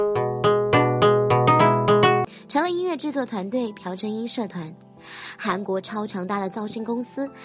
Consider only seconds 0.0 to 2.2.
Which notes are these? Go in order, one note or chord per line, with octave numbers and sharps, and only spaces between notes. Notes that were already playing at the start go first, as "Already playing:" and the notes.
Already playing: G#3
B2
G#3
B2 D4
G#3
B2
D#4
G#3 E4
G#3
F#4